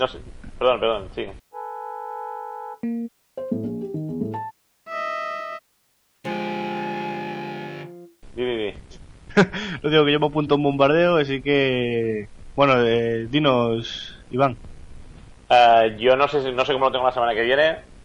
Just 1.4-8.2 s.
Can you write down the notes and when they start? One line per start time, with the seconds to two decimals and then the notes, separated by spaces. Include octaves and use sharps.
1.54 A4 B4 G#5
2.83 A#3
3.37 C5
3.51 A2
3.63 A#1
3.81 G4
3.94 D#3
4.08 E2
4.21 A2
4.34 A5
4.89 D#5 E5
6.25 D3 F3 G#3 G4 G#5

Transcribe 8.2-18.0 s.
Di, di, di. Lo digo que yo me apunto a un bombardeo, así que. Bueno, eh, dinos, Iván. Eh, yo no sé, si- no sé cómo lo tengo la semana que viene.